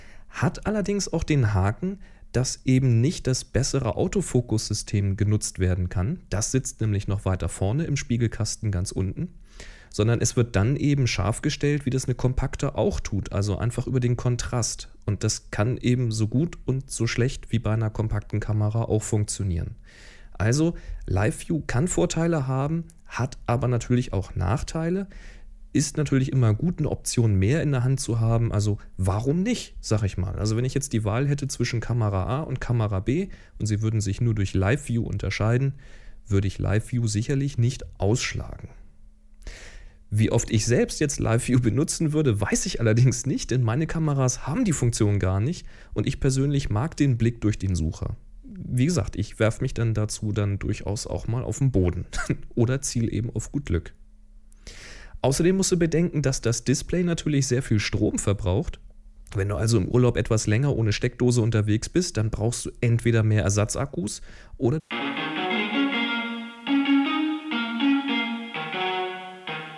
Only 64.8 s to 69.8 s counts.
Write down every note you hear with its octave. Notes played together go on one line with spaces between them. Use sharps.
A#2
C#3
D#3
F#3
A#3
G#3
C#4
A#3
C#4
C#4
D#4
A#3
C#4
A#3
D#3
F#3
D#3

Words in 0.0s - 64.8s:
Hat allerdings auch den Haken, dass eben nicht das bessere Autofokussystem genutzt werden kann. Das sitzt nämlich noch weiter vorne im Spiegelkasten ganz unten. Sondern es wird dann eben scharf gestellt, wie das eine kompakte auch tut, also einfach über den Kontrast. Und das kann eben so gut und so schlecht wie bei einer kompakten Kamera auch funktionieren. Also Live View kann Vorteile haben, hat aber natürlich auch Nachteile. Ist natürlich immer gut, eine Option mehr in der Hand zu haben. Also warum nicht, sag ich mal. Also wenn ich jetzt die Wahl hätte zwischen Kamera A und Kamera B und sie würden sich nur durch Live View unterscheiden, würde ich Live View sicherlich nicht ausschlagen. Wie oft ich selbst jetzt Live View benutzen würde, weiß ich allerdings nicht, denn meine Kameras haben die Funktion gar nicht und ich persönlich mag den Blick durch den Sucher. Wie gesagt, ich werfe mich dann dazu dann durchaus auch mal auf den Boden oder ziele eben auf gut Glück. Außerdem musst du bedenken, dass das Display natürlich sehr viel Strom verbraucht. Wenn du also im Urlaub etwas länger ohne Steckdose unterwegs bist, dann brauchst du entweder mehr Ersatzakkus oder